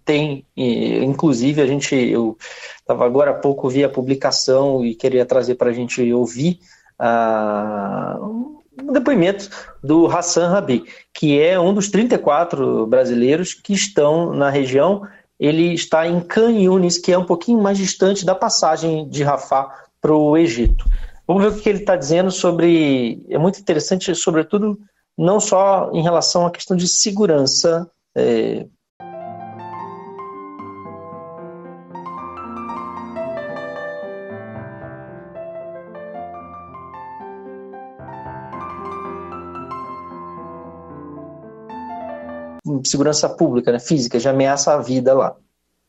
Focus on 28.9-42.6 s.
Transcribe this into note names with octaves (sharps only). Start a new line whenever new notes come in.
F3 G5
E5
F5
A2
G5
F3
A5
C6
G3 A#5
G3
C6
D4
G2 C6
E3
E3
F3
C4
F3 A#5
C6
F2 D6
E6
A#3
D6
F2 A#5
C6
A#3 A#5
E5
C3
D5
E3
D5
C4 D5
G3
A2
C2
C2
F3
F3 E5
E5
F3
C5
A3
D5
F2 F5
D6
F2
D6
C3
C6
C4 A5
G3 G5
C4
C4 G5
C2
A#5
A5
C2
F2 C6
D6
C6
G3
C6
D6
F2
F2 E6
C3 E6
C6
F2
F2
E3
F2
D3
E4
A3
E2 A5
F5
E2 E5
D5
E2
D5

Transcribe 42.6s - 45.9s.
segurança pública, né, física, de ameaça à vida lá.